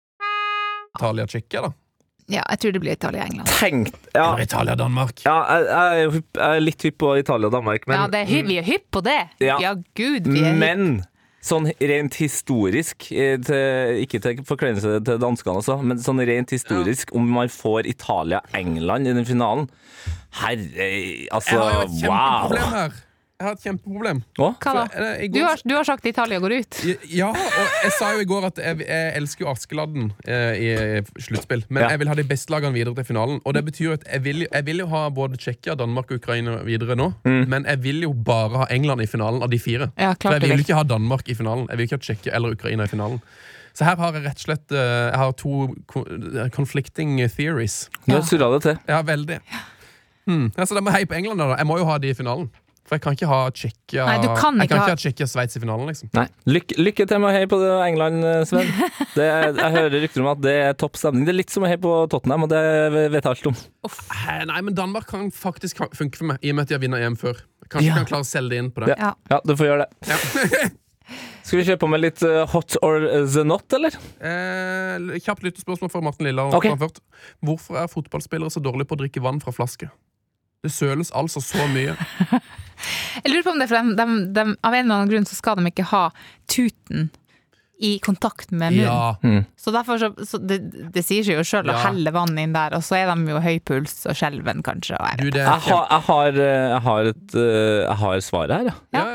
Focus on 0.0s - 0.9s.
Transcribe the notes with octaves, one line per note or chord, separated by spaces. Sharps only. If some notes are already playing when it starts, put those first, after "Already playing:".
G#4